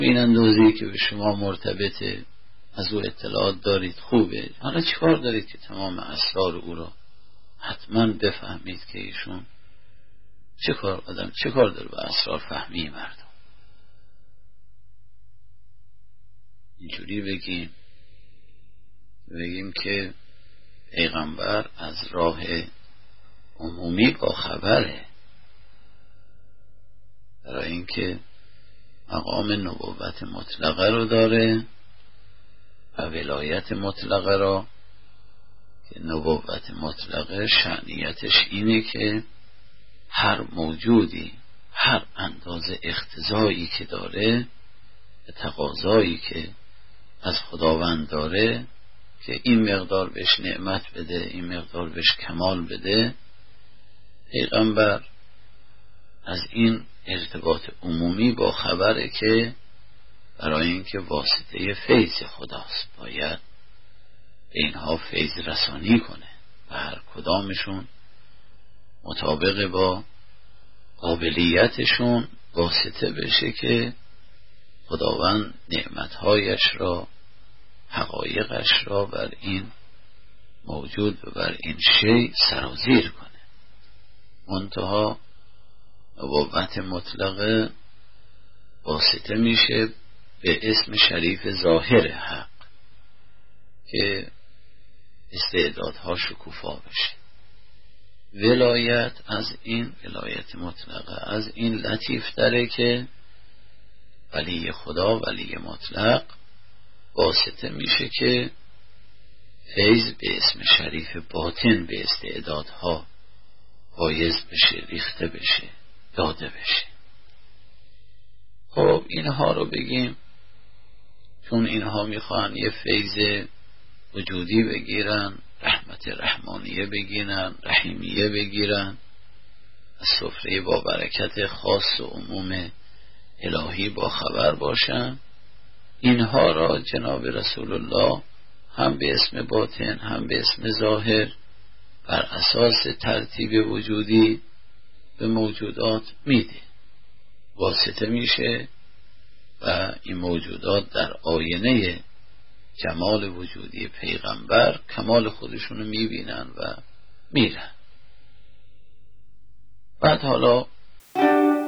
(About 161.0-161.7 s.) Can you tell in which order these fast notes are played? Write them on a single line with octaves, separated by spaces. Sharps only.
F#4 G4 D4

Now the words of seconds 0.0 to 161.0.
این اندوزی که به شما مرتبطه از او اطلاعات دارید خوبه. حالا چیکار دارید که تمام اسرار او را حتما بفهمید که ایشون چه کار آدم چه کار داره به اسرار فهمی مردم؟ اینجوری بگیم بگیم که پیغمبر از راه عمومی با خبره. برای اینکه مقام نبوت مطلقه رو داره و ولایت مطلقه را که نبوت مطلقه شعنیتش اینه که هر موجودی هر اندازه اختزایی که داره تقاضایی که از خداوند داره که این مقدار بهش نعمت بده این مقدار بهش کمال بده پیغمبر از این ارتباط عمومی با خبره که برای اینکه واسطه فیض خداست. باید اینها فیض رسانی کنه و هر کدامشون مطابق با قابلیتشون واسطه بشه که خداوند نعمتهایش را حقایقش را بر این موجود و بر این شی سرازیر کنه. منتها نبوت مطلقه واسطه میشه به اسم شریف ظاهر حق که استعدادها شکوفا بشه. ولایت از این ولایت مطلقه از این لطیف داره که ولی خدا ولی مطلق واسطه میشه که فیض به اسم شریف باطن به استعدادها بایز بشه ریخته بشه داده بشه خب اینها رو بگیم. چون اینها می‌خوان یه فیض وجودی بگیرن رحمت رحمانیه بگیرن رحیمیه بگیرن. از سفره با برکت خاص و عموم الهی با خبر باشن. اینها را جناب رسول الله هم به اسم باطن هم به اسم ظاهر بر اساس ترتیب وجودی به موجودات میده. واسطه میشه و این موجودات در آینه جمال وجودی پیغمبر کمال خودشونو می‌بینن و میرن. بعد حالا